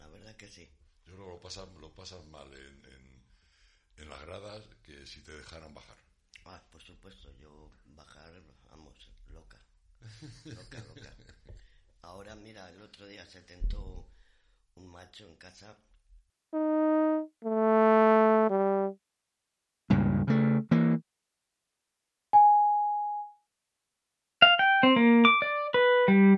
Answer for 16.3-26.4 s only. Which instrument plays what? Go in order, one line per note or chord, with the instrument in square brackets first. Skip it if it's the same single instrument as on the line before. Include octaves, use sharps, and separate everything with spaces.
[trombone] D#4
A3
G3
[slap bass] C#2 G2 A#2
C#3 A3
E3 A#3
[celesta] G#5
[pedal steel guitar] F5
G5
C4
A#3
D6
D5
B4
G3